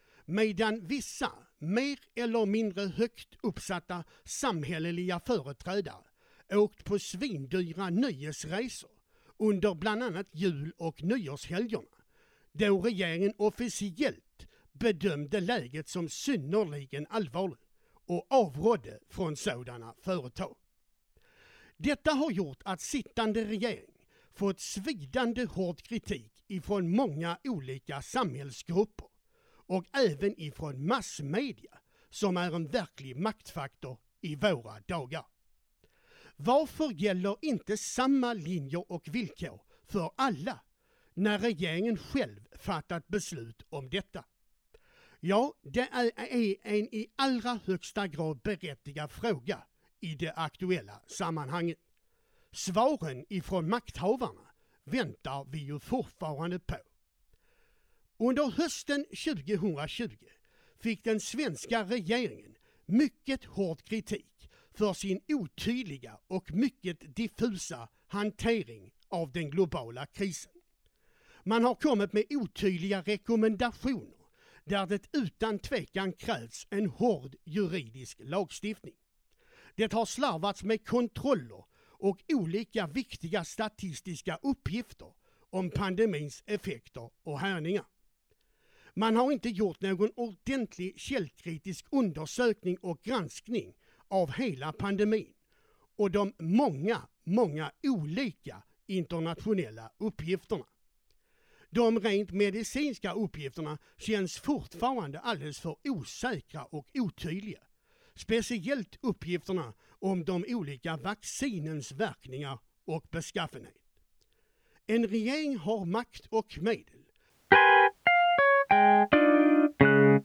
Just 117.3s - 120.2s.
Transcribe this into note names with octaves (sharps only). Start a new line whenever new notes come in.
G4 A#4 B4 G#5 C6
F5
C#5
G#3 G5
D4 D#4 F4 D5
C#3 G#3 F#6